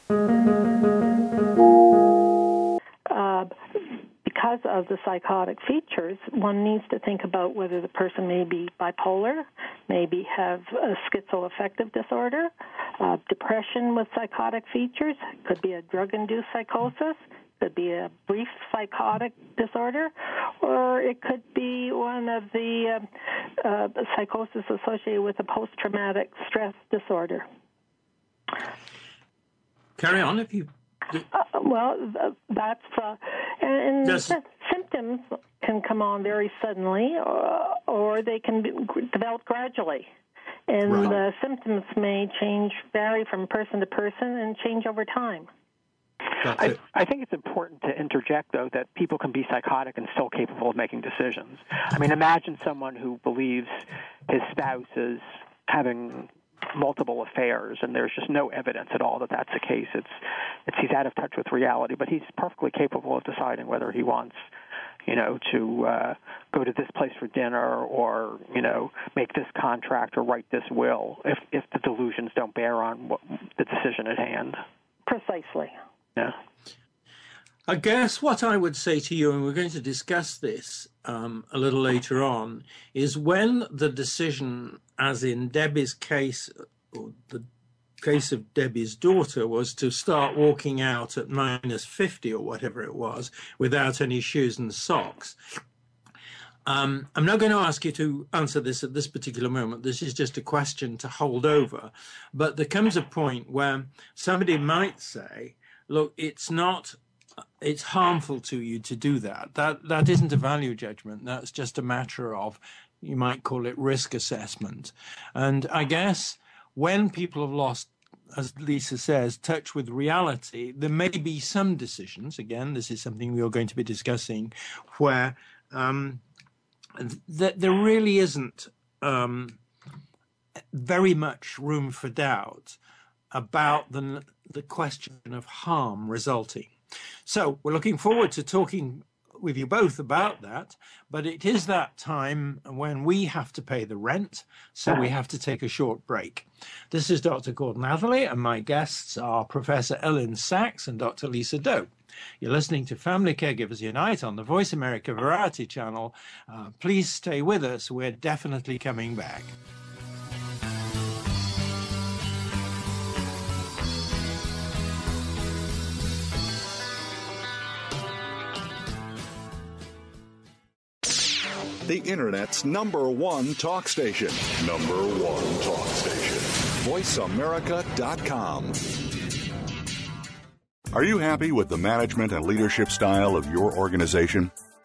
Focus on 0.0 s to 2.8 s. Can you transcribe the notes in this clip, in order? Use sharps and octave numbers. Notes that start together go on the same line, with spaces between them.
G#3
A#3
G#3
A#3
G#3
A#3
A#3
G#3
A#3 F4 A#4 F5 G#5
G#3